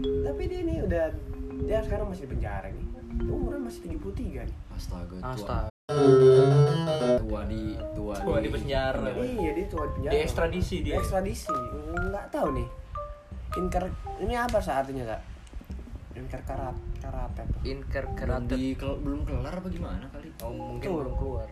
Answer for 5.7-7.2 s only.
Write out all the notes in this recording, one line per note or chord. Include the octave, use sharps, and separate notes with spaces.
D3
C#3
C3
C3
C3
C#3
D3
E3
D#3
B2